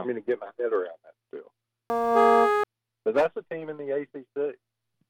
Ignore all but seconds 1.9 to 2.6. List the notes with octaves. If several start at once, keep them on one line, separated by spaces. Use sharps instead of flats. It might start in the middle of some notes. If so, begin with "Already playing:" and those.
Already playing: A#3
G#4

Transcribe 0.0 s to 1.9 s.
for me to get my head around that still,